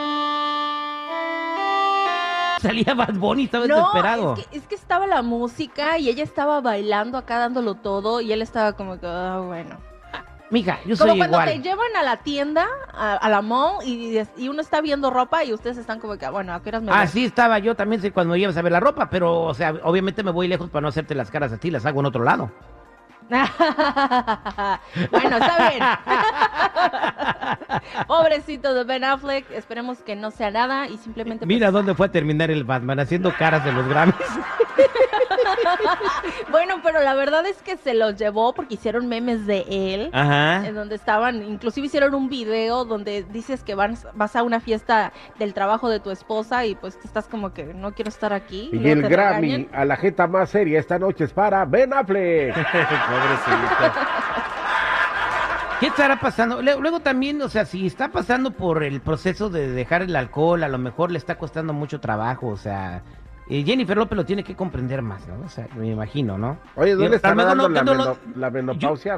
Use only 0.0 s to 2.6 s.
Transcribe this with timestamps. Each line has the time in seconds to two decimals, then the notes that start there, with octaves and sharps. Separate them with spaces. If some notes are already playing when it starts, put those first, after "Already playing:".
Already playing: D4
1.08 E4
1.57 G4
2.06 F4